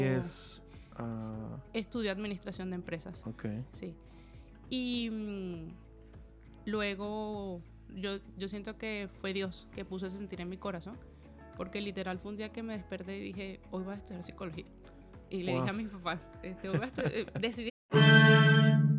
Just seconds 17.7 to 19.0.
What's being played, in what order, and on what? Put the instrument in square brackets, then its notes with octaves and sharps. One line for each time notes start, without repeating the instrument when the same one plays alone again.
[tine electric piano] D3 E3 G#3 [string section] A3 G6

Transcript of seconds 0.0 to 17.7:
es Uh... Estudió administración de empresas. Ok. Sí. Y mm, luego yo, yo siento que fue Dios que puso ese sentir en mi corazón. Porque literal fue un día que me desperté y dije, hoy voy a estudiar psicología. Y le dije a mis papás, este, eh, decidí